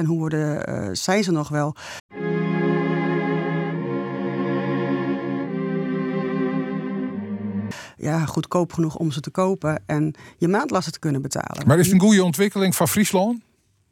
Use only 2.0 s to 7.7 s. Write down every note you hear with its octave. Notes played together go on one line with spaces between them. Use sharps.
E3 G3 C#4 F4 G#4
C#3 G3 C#4 F4 A#4
E3 G3 C4 G4
G#2 G3 A#3